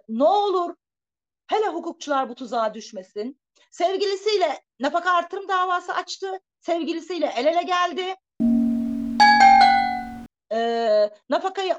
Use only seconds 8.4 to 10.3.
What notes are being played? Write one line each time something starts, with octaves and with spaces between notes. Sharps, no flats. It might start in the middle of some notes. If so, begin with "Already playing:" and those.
Already playing: A#3 C#4
G#5 G#6
G5 G6
F#5 F#6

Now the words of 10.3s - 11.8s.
Ee, nafakayı